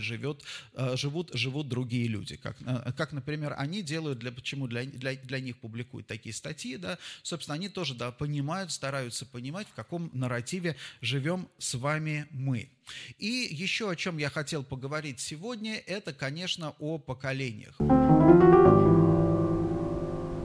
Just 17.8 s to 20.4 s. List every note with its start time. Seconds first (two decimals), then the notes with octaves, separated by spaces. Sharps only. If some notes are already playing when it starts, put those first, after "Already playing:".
Already playing: D2
17.89 C4
18.09 D#3
18.20 E4
18.28 F3 F4
18.40 F#4
18.46 F3
18.53 G4
18.65 G#1 G4
18.85 E3